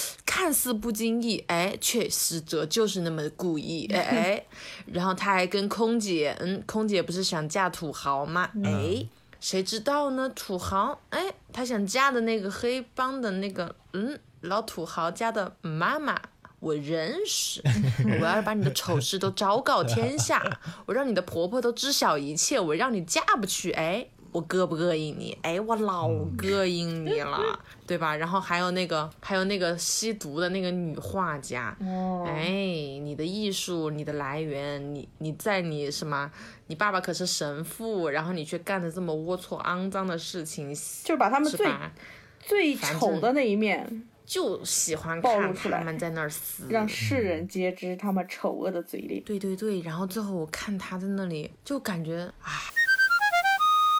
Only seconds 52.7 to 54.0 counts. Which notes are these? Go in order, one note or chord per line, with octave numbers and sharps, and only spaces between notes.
A#6
G6
G6
F6
G#5
F5
G5
D#6